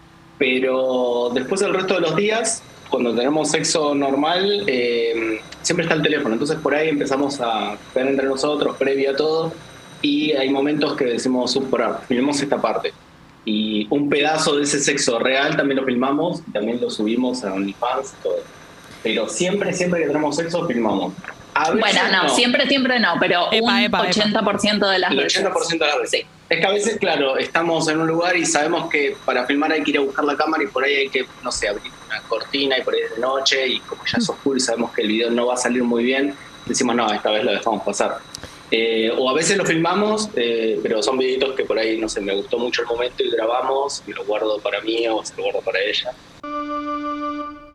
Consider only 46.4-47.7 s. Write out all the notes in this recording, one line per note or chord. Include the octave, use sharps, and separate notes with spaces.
D4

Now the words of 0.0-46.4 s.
pero después del resto de los días, cuando tenemos sexo normal, eh, siempre está el teléfono. Entonces por ahí empezamos a ver entre nosotros, previo a todo, y hay momentos que decimos, subporar, filmemos esta parte. Y un pedazo de ese sexo real también lo filmamos, y también lo subimos a OnlyFans, todo. Pero siempre, siempre que tenemos sexo, filmamos. A veces Bueno, no, siempre, siempre no, pero Epa, un epa, epa. 80% de las El veces. 80% de las veces. Sí. Es que a veces, claro, estamos en un lugar y sabemos que para filmar hay que ir a buscar la cámara y por ahí hay que, no sé, abrir una cortina y por ahí es de noche y como ya es oscuro y sabemos que el video no va a salir muy bien, decimos, no, esta vez lo dejamos pasar. Eh, o a veces lo filmamos, eh, pero son videitos que por ahí, no sé, me gustó mucho el momento y grabamos, y lo guardo para mí o se lo guardo para ella.